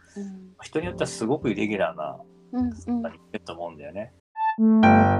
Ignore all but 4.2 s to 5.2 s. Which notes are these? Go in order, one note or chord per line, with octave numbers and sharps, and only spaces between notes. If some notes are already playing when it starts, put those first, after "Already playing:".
A5
A3
G1 G5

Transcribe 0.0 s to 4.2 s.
うん。人によってはすごくイレギュラーなうんうん。方にいると思うんだよね。